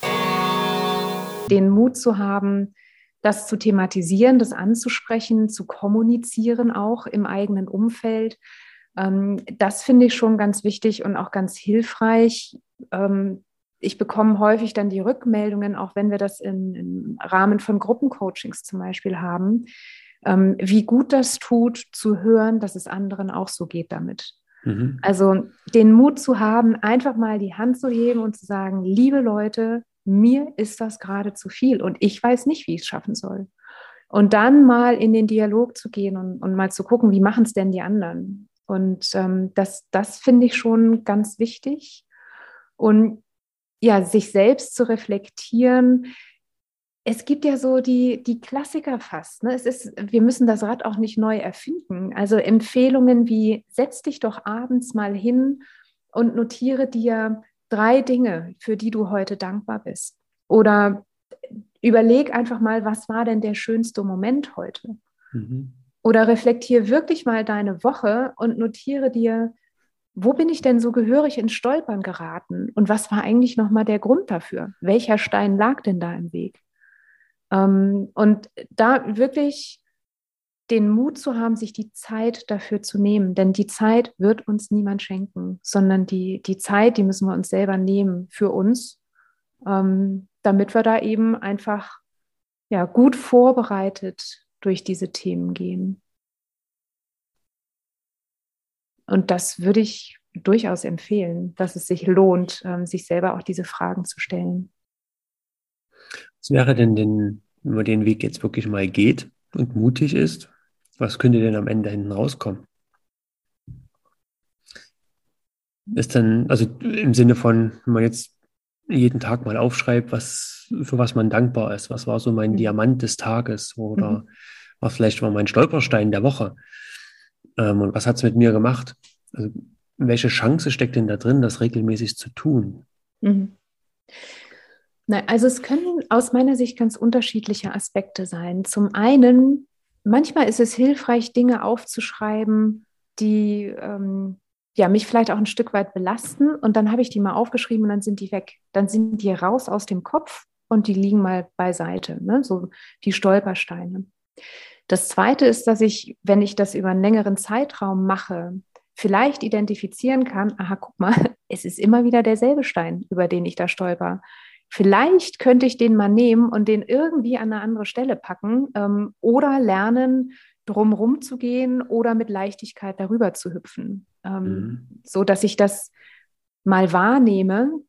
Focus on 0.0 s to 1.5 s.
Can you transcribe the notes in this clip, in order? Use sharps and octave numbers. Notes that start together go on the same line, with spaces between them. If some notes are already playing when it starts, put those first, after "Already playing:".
D#3 F#3 G#3 B3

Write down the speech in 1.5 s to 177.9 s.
den Mut zu haben, das zu thematisieren, das anzusprechen, zu kommunizieren, auch im eigenen Umfeld. Ähm, das finde ich schon ganz wichtig und auch ganz hilfreich. Ähm, ich bekomme häufig dann die Rückmeldungen, auch wenn wir das in, im Rahmen von Gruppencoachings zum Beispiel haben, ähm, wie gut das tut, zu hören, dass es anderen auch so geht damit. Mhm. Also den Mut zu haben, einfach mal die Hand zu heben und zu sagen, liebe Leute, mir ist das gerade zu viel und ich weiß nicht, wie ich es schaffen soll. Und dann mal in den Dialog zu gehen und, und mal zu gucken, wie machen es denn die anderen. Und ähm, das, das finde ich schon ganz wichtig. Und ja, sich selbst zu reflektieren. Es gibt ja so die, die Klassiker fast. Ne? Es ist, wir müssen das Rad auch nicht neu erfinden. Also Empfehlungen wie, setz dich doch abends mal hin und notiere dir drei Dinge, für die du heute dankbar bist. Oder überleg einfach mal, was war denn der schönste Moment heute? Mhm. Oder reflektiere wirklich mal deine Woche und notiere dir, wo bin ich denn so gehörig ins Stolpern geraten? Und was war eigentlich nochmal der Grund dafür? Welcher Stein lag denn da im Weg? Ähm, und da wirklich den Mut zu haben, sich die Zeit dafür zu nehmen. Denn die Zeit wird uns niemand schenken, sondern die, die Zeit, die müssen wir uns selber nehmen für uns, ähm, damit wir da eben einfach ja, gut vorbereitet durch diese Themen gehen. Und das würde ich durchaus empfehlen, dass es sich lohnt, ähm, sich selber auch diese Fragen zu stellen. Was wäre denn, denn, wenn man den Weg jetzt wirklich mal geht und mutig ist, was könnte denn am Ende hinten rauskommen? Ist dann, also im Sinne von, wenn man jetzt jeden Tag mal aufschreibt, was, für was man dankbar ist, was war so mein mhm. Diamant des Tages oder mhm. was vielleicht war mein Stolperstein der Woche ähm, und was hat es mit mir gemacht? Also, welche Chance steckt denn da drin, das regelmäßig zu tun? Mhm. Na, also es können aus meiner Sicht ganz unterschiedliche Aspekte sein. Zum einen, manchmal ist es hilfreich, Dinge aufzuschreiben, die ähm, ja, mich vielleicht auch ein Stück weit belasten. Und dann habe ich die mal aufgeschrieben und dann sind die weg. Dann sind die raus aus dem Kopf und die liegen mal beiseite, ne? so die Stolpersteine. Das Zweite ist, dass ich, wenn ich das über einen längeren Zeitraum mache, vielleicht identifizieren kann, aha, guck mal, es ist immer wieder derselbe Stein, über den ich da stolper. Vielleicht könnte ich den mal nehmen und den irgendwie an eine andere Stelle packen ähm, oder lernen, drumrum zu gehen oder mit Leichtigkeit darüber zu hüpfen, ähm, mhm. so dass ich das mal wahrnehme